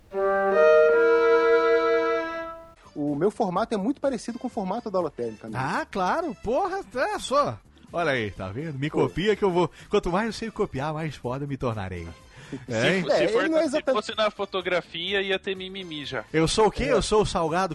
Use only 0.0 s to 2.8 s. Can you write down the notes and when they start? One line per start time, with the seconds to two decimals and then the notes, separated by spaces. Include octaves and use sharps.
0.14 G3 G4
0.54 A#4 D#5
0.94 E4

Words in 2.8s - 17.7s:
o meu formato é muito parecido com o formato da Lotérica. Né? Ah, claro. Porra, é só. Olha aí, tá vendo? Me copia que eu vou. Quanto mais eu sei copiar, mais foda me tornarei. Se, É, for- ele não é se exatamente- fosse na fotografia, ia ter mimimi já. Eu sou o quê? Eu sou o Salgado.